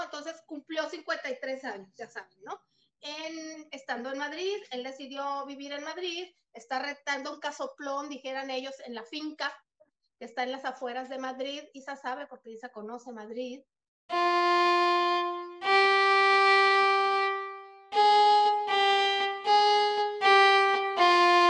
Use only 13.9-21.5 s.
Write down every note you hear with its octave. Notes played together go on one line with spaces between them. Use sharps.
F4
G4
G#4
G4
G#4
G4
F4